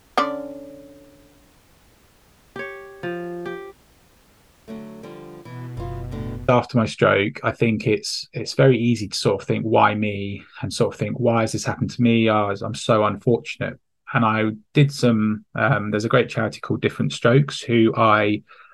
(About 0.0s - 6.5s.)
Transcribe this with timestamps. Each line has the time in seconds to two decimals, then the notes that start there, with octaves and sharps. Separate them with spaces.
0.18 D3 C#4 D5
2.56 G4 C#5
3.03 F3
3.46 G4
4.68 D3 F#3 A3
5.03 D3 F3 G3
5.45 B2 E3
5.77 F#1 E3 F4
6.11 A2 D3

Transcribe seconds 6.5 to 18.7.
after my stroke, I think it's it's very easy to sort of think, why me? And sort of think, why has this happened to me? Oh, I'm so unfortunate. And I did some. Um, there's a great charity called Different Strokes who I